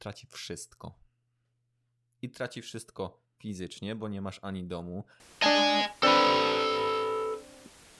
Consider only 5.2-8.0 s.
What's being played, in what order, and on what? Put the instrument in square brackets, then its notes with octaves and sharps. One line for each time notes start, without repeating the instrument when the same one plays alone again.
[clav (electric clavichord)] D4 A5 [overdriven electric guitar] D#5 G#5
[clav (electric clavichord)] C4 D4 [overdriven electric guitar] A4 B4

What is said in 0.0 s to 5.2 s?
traci wszystko. I traci wszystko fizycznie, bo nie masz ani domu,